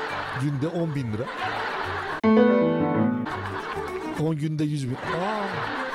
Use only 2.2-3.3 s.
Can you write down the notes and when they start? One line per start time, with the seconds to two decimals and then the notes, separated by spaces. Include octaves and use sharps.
2.24 A3
2.37 B3
2.49 G3
2.61 E3
2.80 D3
2.94 A2
2.98 B2